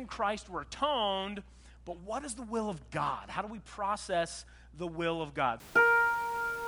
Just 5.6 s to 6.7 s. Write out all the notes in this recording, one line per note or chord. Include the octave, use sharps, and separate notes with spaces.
A#4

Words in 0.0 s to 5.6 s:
in Christ, we're atoned, but what is the will of God? How do we process the will of God?